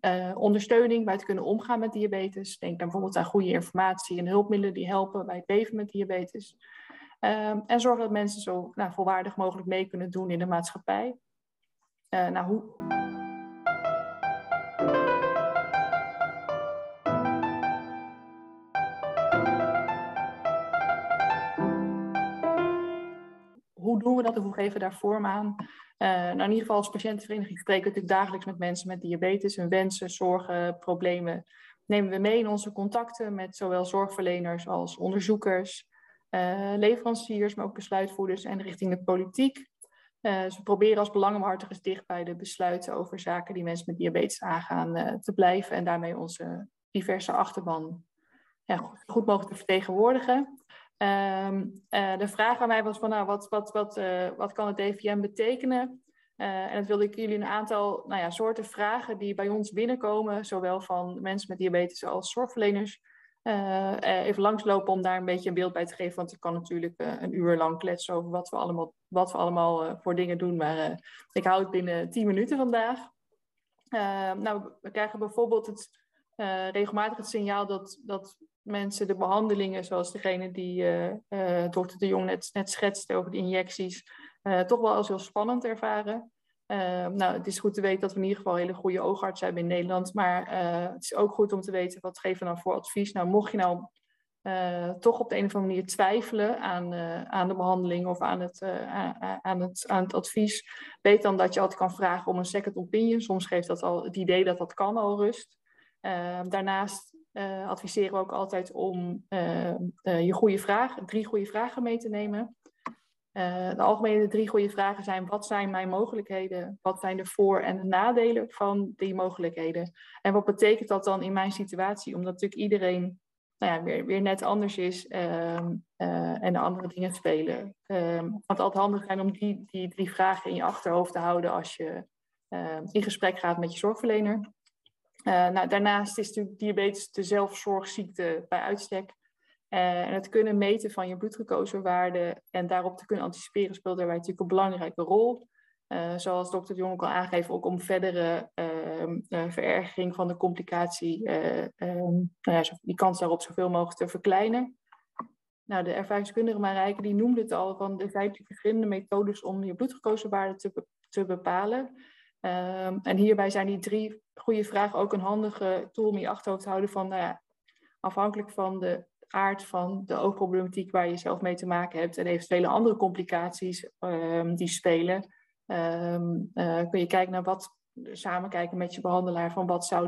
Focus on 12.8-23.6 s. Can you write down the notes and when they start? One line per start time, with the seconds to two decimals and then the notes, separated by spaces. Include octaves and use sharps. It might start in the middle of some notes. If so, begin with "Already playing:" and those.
Already playing: E3 G3 B3
12.91 G5
13.66 F5
13.85 E5
14.23 G5
14.51 F5
14.79 D3 F3 C4 E5
14.88 D5
14.94 C5
15.07 B4
15.22 C5
15.36 E5
15.55 F5
15.74 G5
15.92 F5
16.21 F5
16.49 D5
17.06 A2 E3 B3 E5
17.25 G5
17.43 A5
17.63 G5
18.75 G5
19.03 D5
19.17 E5
19.32 A2 F3 B3 F5
19.46 G5
19.60 E5
19.75 F5
19.88 A5
20.16 G5
20.45 E5
20.73 F5
20.81 G5
20.89 F5
21.10 F5
21.20 G5
21.30 A5
21.58 E3 G3 C4
22.15 G5
22.43 E4
22.57 F4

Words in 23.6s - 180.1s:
hoe doen we dat of hoe geven we daar vorm aan? nou, in ieder geval als patiëntenvereniging spreken we natuurlijk dagelijks met mensen met diabetes. Hun wensen, zorgen, problemen nemen we mee in onze contacten met zowel zorgverleners als onderzoekers. Eh, leveranciers, maar ook besluitvoerders en richting de politiek. Uh, ze proberen als belangenbehartigers dicht bij de besluiten over zaken die mensen met diabetes aangaan uh, te blijven en daarmee onze diverse achterban ja, goed, goed mogelijk te vertegenwoordigen. Um, de vraag aan mij was van nou, wat, wat, wat, wat kan het DVM betekenen? en dat wilde ik jullie een aantal nou ja, soorten vragen die bij ons binnenkomen, zowel van mensen met diabetes als zorgverleners, even langslopen om daar een beetje een beeld bij te geven. Want ik kan natuurlijk uh, een uur lang kletsen over wat we allemaal, wat we allemaal uh, voor dingen doen. Maar ik hou het binnen 10 minuten vandaag. nou, we krijgen bijvoorbeeld het, regelmatig het signaal dat, dat mensen de behandelingen, zoals degene die dokter De Jong net, net schetste over de injecties, toch wel als heel spannend ervaren. Uh, nou, het is goed te weten dat we in ieder geval hele goede oogartsen hebben in Nederland. Maar uh, het is ook goed om te weten wat geven we nou voor advies. Nou, mocht je nou uh, toch op de een of andere manier twijfelen aan, aan de behandeling of aan het, aan, het, aan het advies, weet dan dat je altijd kan vragen om een second opinion. Soms geeft dat al het idee dat dat kan al rust. daarnaast adviseren we ook altijd om je goede vragen, drie goede vragen mee te nemen. Uh, de algemene drie goede vragen zijn: wat zijn mijn mogelijkheden? Wat zijn de voor- en de nadelen van die mogelijkheden? En wat betekent dat dan in mijn situatie? Omdat natuurlijk iedereen nou ja, weer, weer net anders is uh, uh, en de andere dingen spelen. Um, het altijd handig zijn om die, die drie vragen in je achterhoofd te houden als je ehm, in gesprek gaat met je zorgverlener. Eh, nou, daarnaast is natuurlijk diabetes de zelfzorgziekte bij uitstek. Uh, en het kunnen meten van je bloedglucosewaarde en daarop te kunnen anticiperen speelt daarbij natuurlijk een belangrijke rol. Uh, zoals dokter Jong ook al aangegeven, ook om verdere uh, verergering van de complicatie, ehm, nou ja, die kans daarop zoveel mogelijk te verkleinen. Nou, de ervaringskundige Marijke die noemde het al, van er zijn verschillende methodes om je bloedglucosewaarde te, te bepalen. Um, en hierbij zijn die drie goede vraag, ook een handige tool om je achterhoofd te houden van, nou ja, afhankelijk van de aard van de oogproblematiek waar je zelf mee te maken hebt en eventuele andere complicaties um, die spelen, um, uh, kun je kijken naar wat, samen kijken met je behandelaar van wat zou